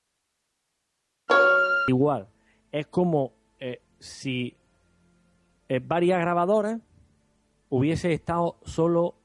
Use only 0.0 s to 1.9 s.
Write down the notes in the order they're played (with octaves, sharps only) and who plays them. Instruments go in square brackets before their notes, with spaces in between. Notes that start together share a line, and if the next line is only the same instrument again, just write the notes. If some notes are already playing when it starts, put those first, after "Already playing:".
[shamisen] F#3 C#5 [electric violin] F6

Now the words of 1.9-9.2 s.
igual. Es como eh, si eh, varias grabadoras hubiese estado solo